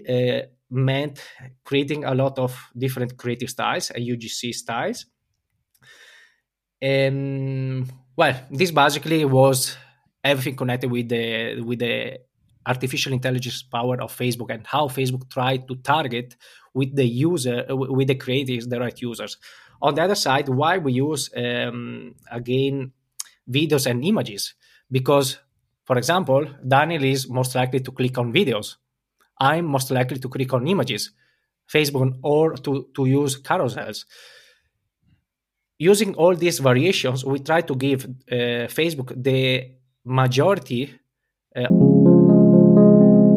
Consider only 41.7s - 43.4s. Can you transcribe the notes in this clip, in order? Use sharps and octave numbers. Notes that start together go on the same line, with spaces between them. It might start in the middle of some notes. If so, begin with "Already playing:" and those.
Already playing: F3 G#3 C4
C#3
F3
G#3
F3
G#3
C4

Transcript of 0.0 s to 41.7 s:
uh, meant creating a lot of different creative styles and UGC styles. And well, this basically was everything connected with the with the artificial intelligence power of Facebook and how Facebook tried to target with the user, uh, with the creatives, the right users. On the other side, why we use um, again videos and images? Because, for example, Daniel is most likely to click on videos. I'm most likely to click on images, Facebook, or to, to use carousels. Using all these variations, we try to give uh, Facebook the majority uh,